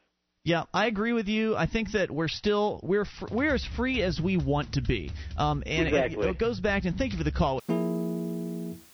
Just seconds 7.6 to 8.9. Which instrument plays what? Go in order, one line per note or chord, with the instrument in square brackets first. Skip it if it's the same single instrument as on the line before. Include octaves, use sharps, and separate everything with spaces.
[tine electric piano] F3 A#3 E4 G#4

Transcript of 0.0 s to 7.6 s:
Yeah, I agree with you. I think that we're still we're fr- we're as free as we want to be. Um, and Exactly. it, it goes back and thank you for the call.